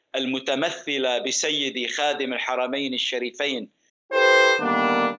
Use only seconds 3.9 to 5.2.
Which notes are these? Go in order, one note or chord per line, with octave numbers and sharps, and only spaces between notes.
E4 G4 A4 B4 C5
D3 D#3 G3 A#3 B3 D4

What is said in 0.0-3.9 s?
المتمثلة بسيدي خادم الحرمين الشريفين